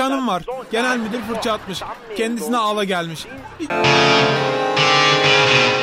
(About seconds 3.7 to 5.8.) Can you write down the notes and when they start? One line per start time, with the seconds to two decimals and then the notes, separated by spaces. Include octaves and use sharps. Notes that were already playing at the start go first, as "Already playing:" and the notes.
Already playing: F2 D3 F3 A3
3.84 C#3
4.31 G2 D#3 G#3 C4
4.77 D3
5.24 C#3
5.47 B2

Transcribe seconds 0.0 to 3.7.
Hanım var. Genel müdür fırça atmış. Kendisine ağla gelmiş. Bir